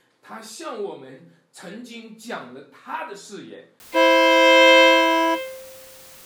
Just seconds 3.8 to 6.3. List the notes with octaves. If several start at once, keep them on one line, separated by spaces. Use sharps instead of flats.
E4 C5